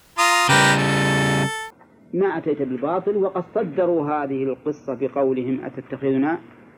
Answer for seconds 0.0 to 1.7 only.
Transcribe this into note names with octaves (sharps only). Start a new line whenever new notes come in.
F4 A#5 D#6
C#3 G3 G4 A#4 B4
A4